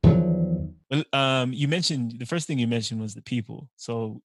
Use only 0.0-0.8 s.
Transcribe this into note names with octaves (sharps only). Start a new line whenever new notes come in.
E2 D#3 F3 F#3